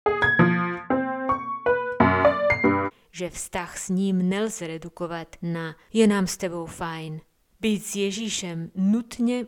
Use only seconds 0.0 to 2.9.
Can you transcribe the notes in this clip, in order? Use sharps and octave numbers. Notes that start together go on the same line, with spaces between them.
G#4
G#6
F3
C4
C#6
B4
F#2
D5
C7
G2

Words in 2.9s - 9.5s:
že vztah s ním nelze redukovat na je nám s tebou fajn. Být s Ježíšem nutně